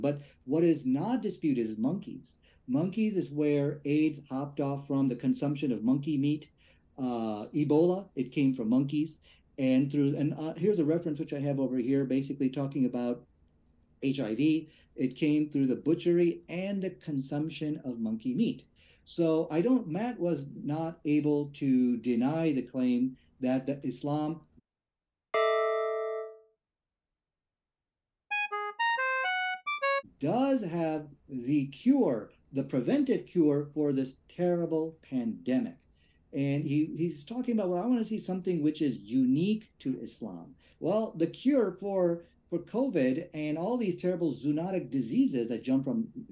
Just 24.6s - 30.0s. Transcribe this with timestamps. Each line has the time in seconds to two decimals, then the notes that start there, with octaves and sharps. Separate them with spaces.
25.34 A4 D#5 E5 D6 C7
28.31 G#5
28.52 G#4
28.79 A#5
28.98 C5
29.24 F#5
29.67 D6
29.82 C#5